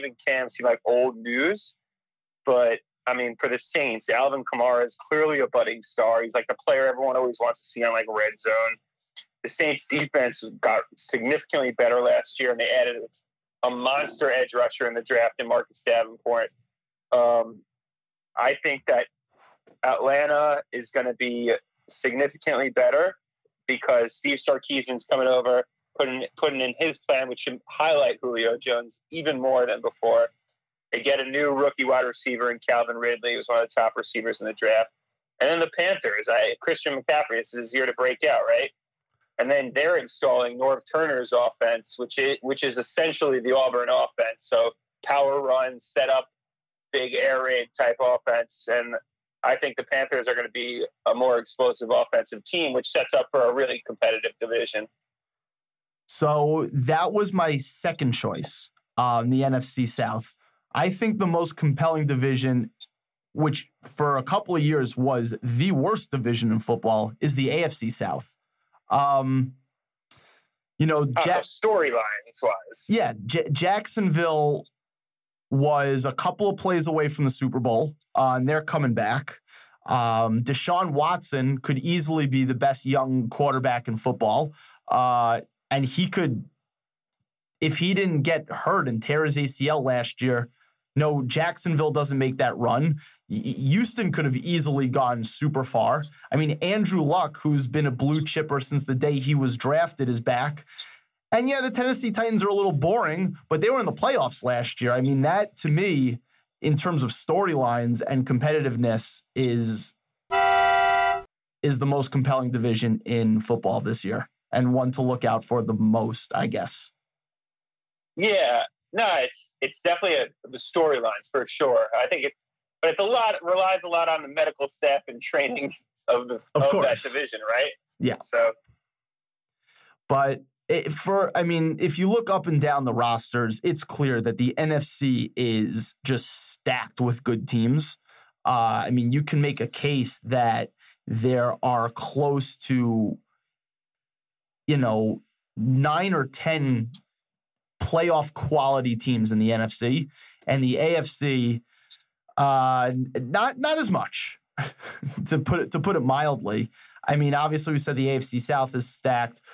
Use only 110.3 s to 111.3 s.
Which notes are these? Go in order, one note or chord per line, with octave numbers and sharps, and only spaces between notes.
G4 F5 B5 E6